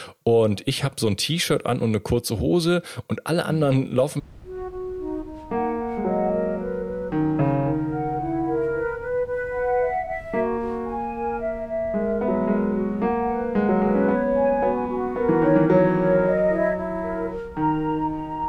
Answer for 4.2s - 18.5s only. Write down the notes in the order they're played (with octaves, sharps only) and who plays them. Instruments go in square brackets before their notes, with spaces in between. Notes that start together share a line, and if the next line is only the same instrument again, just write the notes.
[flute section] F#4
F#4
D#4
D#4
[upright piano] A#3 [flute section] F#5
[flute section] F#5
[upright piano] G#3
[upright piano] F#3 [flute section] D#5
[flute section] A#4
B4
B4
[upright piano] D#3 [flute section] C#4
[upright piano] C#3 [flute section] C#4
[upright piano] D#3 [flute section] A#4
[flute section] F#5
E4
A#4
B4
B4
B4
F#5
E5
E5
[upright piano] A#3 [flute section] F#4
[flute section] F#4
G#5
A#4
E5
E5
[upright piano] G#3 [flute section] A#4
[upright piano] B3 [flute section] E5
[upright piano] F#3
G#3
[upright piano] G#3 [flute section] A#4
[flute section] F#4
[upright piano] A#3 [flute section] F#5
[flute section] B4
[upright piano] G#3 [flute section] F#5
[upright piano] F#3
[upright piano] G#3 [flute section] B4
[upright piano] C#4
[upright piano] B3 [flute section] C#5
[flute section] G#5
[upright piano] B3 [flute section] F#4
[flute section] F#4
[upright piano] B3 [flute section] A#4
[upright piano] E3
[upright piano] D#3 [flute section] C#5
[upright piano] E3
[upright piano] F#3 [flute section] C#5
[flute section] A#4
D#5
E4
E4
A#4
A#4
[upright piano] D#3 [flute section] A#5
[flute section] D#4
A#5